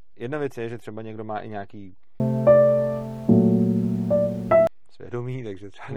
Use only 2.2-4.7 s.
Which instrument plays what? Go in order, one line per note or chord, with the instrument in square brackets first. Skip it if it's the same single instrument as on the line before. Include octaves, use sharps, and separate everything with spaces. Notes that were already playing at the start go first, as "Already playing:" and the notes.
Already playing: [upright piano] C3 A3
D5
A#2 F#3 A3
D5
E5